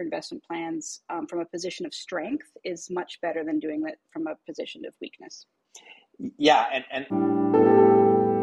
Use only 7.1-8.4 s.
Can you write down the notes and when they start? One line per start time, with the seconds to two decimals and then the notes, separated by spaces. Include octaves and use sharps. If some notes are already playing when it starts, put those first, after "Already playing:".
Already playing: A2 G3 D4
7.53 A2 G3 B3 A4
7.66 G4
7.77 A4